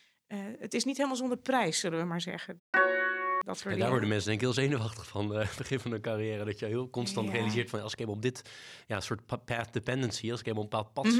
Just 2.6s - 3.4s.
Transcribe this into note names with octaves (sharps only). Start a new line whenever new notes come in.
F#4 C#5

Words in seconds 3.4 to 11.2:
Dat en daar worden mensen denk ik heel zenuwachtig van, uh, het begin van hun carrière. Dat je heel constant ja. realiseert van, als ik even op dit ja, soort path dependency, als ik even op een bepaald pad mm -hmm.